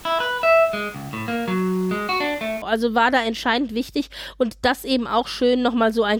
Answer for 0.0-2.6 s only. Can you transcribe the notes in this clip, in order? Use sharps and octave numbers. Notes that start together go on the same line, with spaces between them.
E4
B4
E5
G#3
C#2
A2
A#3
F#3
G#3
F#4
D4
A3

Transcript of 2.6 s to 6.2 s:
Also war da entscheidend wichtig und das eben auch schön nochmal so ein